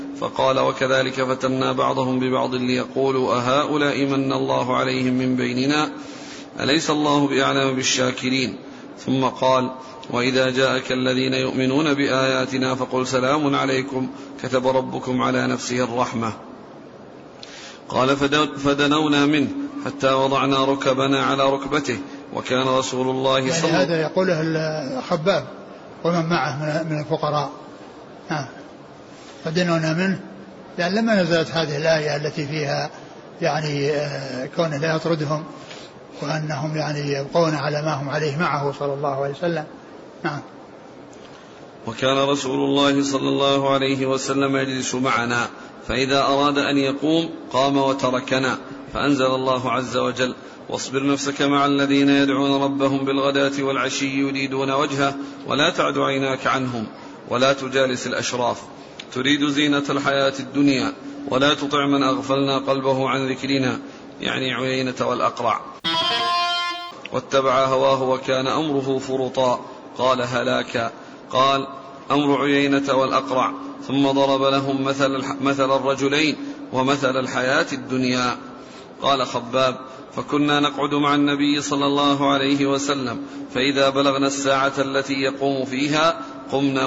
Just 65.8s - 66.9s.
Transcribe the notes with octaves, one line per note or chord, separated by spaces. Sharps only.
E3
E4
F4
A#3
F4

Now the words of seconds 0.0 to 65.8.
فقال وكذلك فتنا بعضهم ببعض ليقولوا أهؤلاء من الله عليهم من بيننا؟ أليس الله بأعلم بالشاكرين? ثم قال وإذا جاءك الذين يؤمنون بآياتنا فقل سلام عليكم كتب ربكم على نفسه الرحمة. قال فدنونا منه حتى وضعنا ركبنا على ركبته وكان رسول الله يعني صلى هذا يقوله الخباب ومن معه من الفقراء. نعم فدنونا منه. لأن لما نزلت هذه الآية التي فيها يعني آه، كونه لا يطردهم وأنهم يعني يبقون على ما هم عليه معه صلى الله عليه وسلم نعم. وكان رسول الله صلى الله عليه وسلم يجلس معنا فإذا أراد أن يقوم قام وتركنا فأنزل الله عز وجل واصبر نفسك مع الذين يدعون ربهم بالغداة والعشي يريدون وجهه ولا تعد عيناك عنهم ولا تجالس الأشراف تريد زينة الحياة الدنيا ولا تطع من أغفلنا قلبه عن ذكرنا يعني عيينة والأقرع